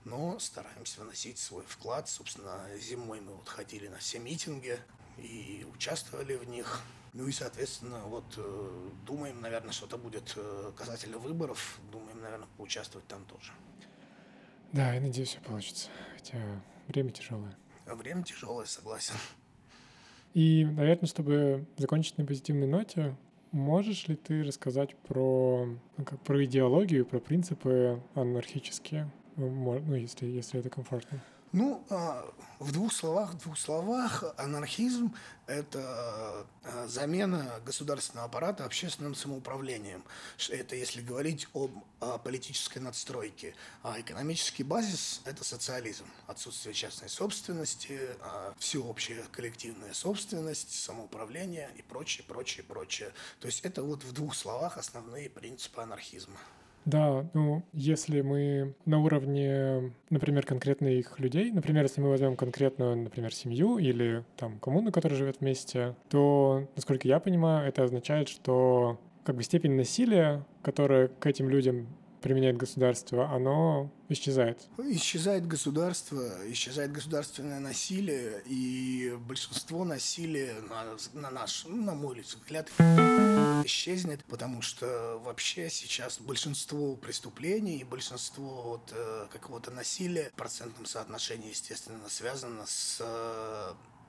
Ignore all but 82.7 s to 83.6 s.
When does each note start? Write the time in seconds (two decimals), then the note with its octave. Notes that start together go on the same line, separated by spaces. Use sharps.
82.80 E3
82.98 B3 A4
83.18 G#3
83.37 D3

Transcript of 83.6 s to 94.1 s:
исчезнет, потому что вообще сейчас большинство преступлений и большинство вот, э, какого-то насилия в процентном соотношении, естественно, связано с э,